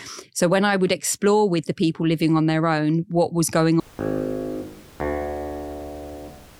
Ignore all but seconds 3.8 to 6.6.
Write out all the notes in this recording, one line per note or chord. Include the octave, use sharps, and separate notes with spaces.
G#1
D2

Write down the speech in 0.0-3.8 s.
So when I would explore with the people living on their own what was going